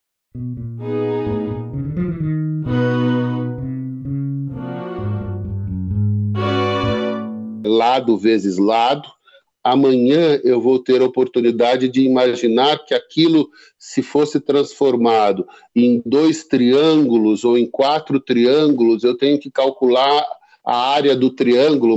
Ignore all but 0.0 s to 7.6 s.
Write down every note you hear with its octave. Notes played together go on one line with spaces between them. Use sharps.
B2
A#2
B3 D#4 G#4
A2
A#2
C#3
D3
F3
E3
D#3
B2 B3 D#4 F#4 B4
C3
C#3
C3 F3 A#3 D4 F#4
G#2
G2
G2
F#2
G#2
C#4 F#4 B4 D5
A2